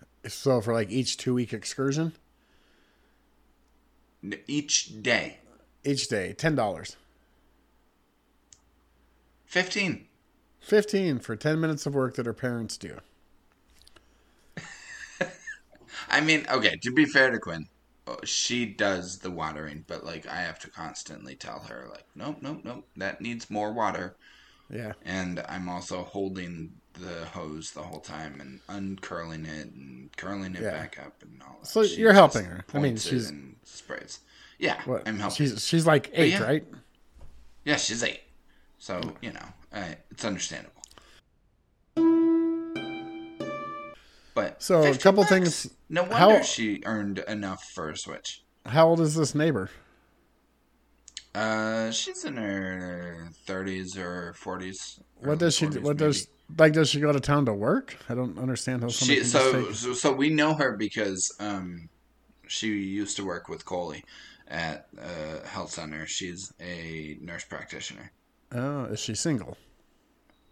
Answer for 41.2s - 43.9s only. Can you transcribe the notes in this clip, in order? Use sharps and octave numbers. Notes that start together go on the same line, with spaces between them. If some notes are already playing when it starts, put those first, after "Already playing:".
E4
G5
D5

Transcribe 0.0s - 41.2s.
Um, So for like each two week excursion, Each day. each day, ten dollars. 15. Fifteen for ten minutes of work that her parents do. I mean, okay, to be fair to Quinn, uh, she does the watering, but like I have to constantly tell her like, nope, nope, nope, that needs more water. Yeah. And I'm also holding the hose the whole time and uncurling it and curling it Yeah. back up and all that. So She you're helping her. I mean, she's- and sprays. Yeah, What? I'm helping. She's she's like eight, yeah. right? Yeah, she's eight, so you know uh, it's understandable.